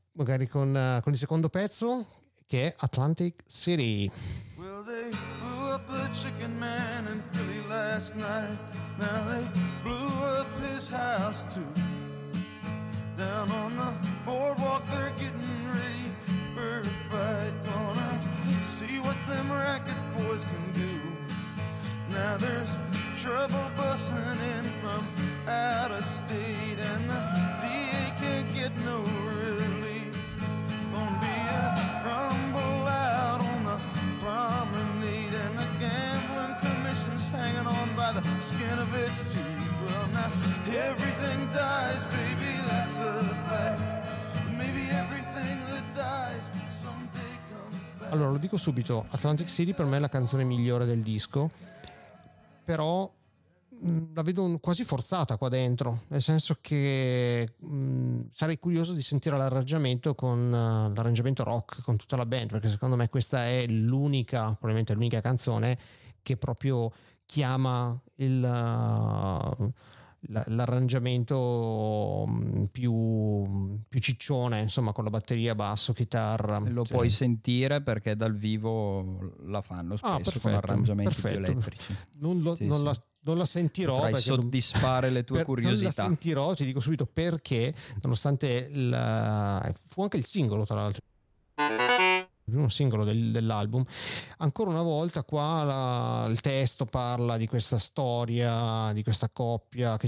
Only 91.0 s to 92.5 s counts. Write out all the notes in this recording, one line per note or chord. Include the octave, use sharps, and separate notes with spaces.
D3
A2
B2
B3
F#3